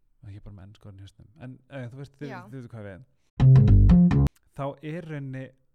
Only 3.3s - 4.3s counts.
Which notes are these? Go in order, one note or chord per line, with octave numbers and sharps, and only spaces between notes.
C3
G#2
G1
F3
C#2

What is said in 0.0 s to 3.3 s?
ekki bara með ennskorinn hjösnum en uh, þú veist, þið, veitu hvað við